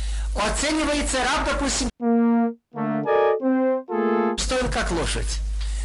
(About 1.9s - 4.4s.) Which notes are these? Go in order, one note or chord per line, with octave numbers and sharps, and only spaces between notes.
A#3
D3 A3 A#3
F#4 A4 A#4 D5 D#5 G#5
C4 C5
A3 A#3 F4 G#4 A4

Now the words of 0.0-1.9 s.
Оценивается раб, допустим,